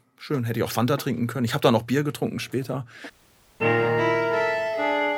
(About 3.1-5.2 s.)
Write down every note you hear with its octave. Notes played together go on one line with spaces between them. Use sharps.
A#2 D#3 A#4
E4
A4 E5
D4 G#4